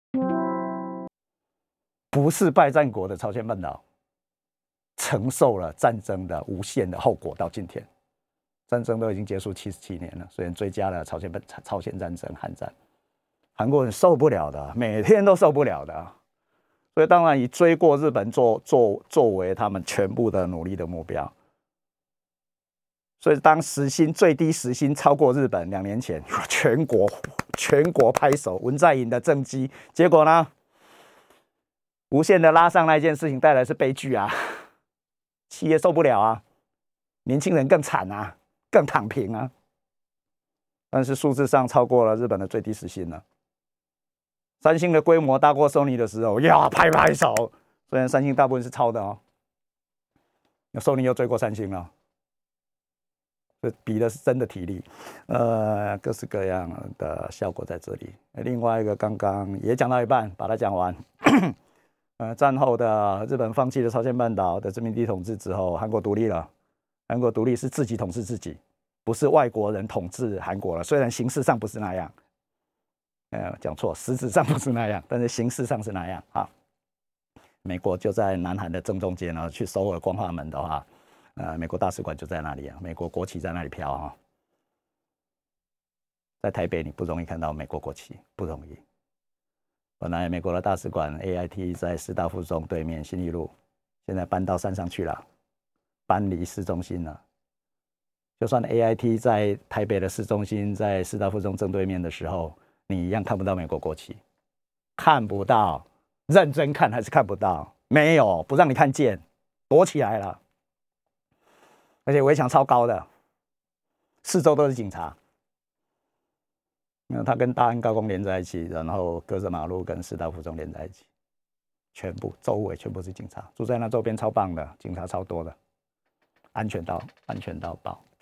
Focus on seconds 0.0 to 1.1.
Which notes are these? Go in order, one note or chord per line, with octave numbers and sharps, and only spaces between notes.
C4
F#3
E4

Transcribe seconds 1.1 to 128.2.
不是败战国的朝鲜半岛承受了战争的无限的后果。到今天，战争都已经结束七十七年了，虽然追加了朝鲜半朝鲜战争、韩战。韩国人受不了的，每天都受不了的，所以当然以追过日本作作作为他们全部的努力的目标。所以当时薪最低时薪超过日本，两年前全国全国拍手，文在寅的政绩，结果呢，无限的拉上那件事情带来是悲剧啊，企业受不了啊，年轻人更惨啊，更躺平啊，但是数字上超过了日本的最低时薪了。三星的规模大过 Sony 的时候，呀，拍拍手。虽然三星大部分是抄的哦，那 Sony 又追过三星了。这比的是真的体力，呃，各式各样的效果在这里。另外一个刚刚也讲到一半，把它讲完。呃，战后的日本放弃了朝鲜半岛的殖民地统治之后，韩国独立了。韩国独立是自己统治自己，不是外国人统治韩国了。虽然形式上不是那样。呃，讲错，实质上不是那样，但是形式上是那样啊。美国就在南韩的正中间呢，去首尔光化门的话，呃，美国大使馆就在那里啊，美国国旗在那里飘啊。在台北你不容易看到美国国旗，不容易。本来美国的大使馆 A I T 在师大附中对面新一路，现在搬到山上去了，搬离市中心了。就算 A I T 在台北的市中心，在师大附中正对面的时候。你一样看不到美国国旗，看不到，认真看还是看不到？没有，不让你看见，躲起来了。而且围墙超高的，四周都是警察。那他跟大安高工连在一起，然后隔着马路跟师大附中连在一起，全部周围全部是警察，住在那周边超棒的，警察超多的，安全到安全到爆。